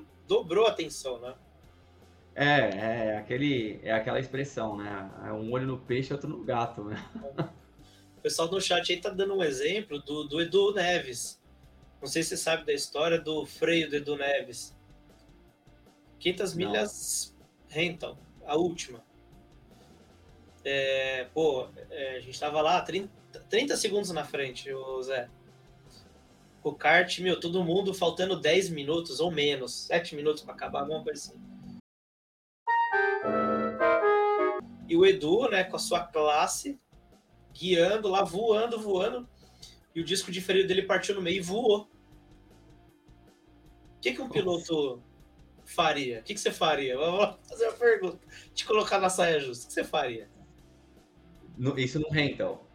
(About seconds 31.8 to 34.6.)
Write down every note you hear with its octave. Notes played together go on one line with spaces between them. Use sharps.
A#5
G4 G#4 G5 A5
C2 G#2 A3 A#4 E5
E4 A#4 C5 D#5
G#4
D#4 F#4 G#4